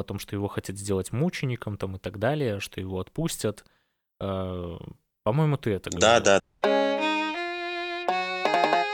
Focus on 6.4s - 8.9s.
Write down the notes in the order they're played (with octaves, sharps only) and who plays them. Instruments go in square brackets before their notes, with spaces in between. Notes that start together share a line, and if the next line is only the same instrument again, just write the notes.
[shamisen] G#3 [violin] C#4
[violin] D#4
F4
[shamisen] F#3 [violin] F#4
[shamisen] D#3 [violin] G#4
[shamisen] F3
D#3
F3